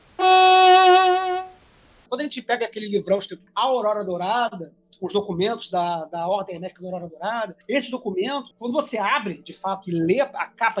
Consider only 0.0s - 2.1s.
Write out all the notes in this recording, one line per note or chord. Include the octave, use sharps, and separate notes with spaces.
F#4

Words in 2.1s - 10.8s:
Quando a gente pega aquele livrão escrito A Aurora Dourada, os documentos da, da Ordem Hermética da Aurora Dourada, esse documento, quando você abre, de fato, e lê a capa